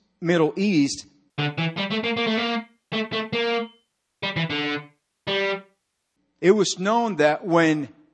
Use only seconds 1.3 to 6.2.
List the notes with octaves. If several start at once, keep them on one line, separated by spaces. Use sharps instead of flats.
D3
E3
G3
A3
A#3
A#3
A3
A#3
A3
A3
A#3
G3
E3
D3
G3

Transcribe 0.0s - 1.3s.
Middle East,